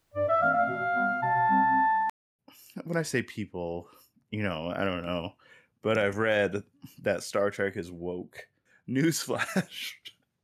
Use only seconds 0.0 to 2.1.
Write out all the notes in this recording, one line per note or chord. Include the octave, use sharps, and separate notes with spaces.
G2 D5
E5
E3 A3 C4 F5
F5
B2
G3 B3
B2 A5
G3 C4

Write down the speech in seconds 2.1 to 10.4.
when I say people, you know, I don't know, but I've read that Star Trek is woke. Newsflash.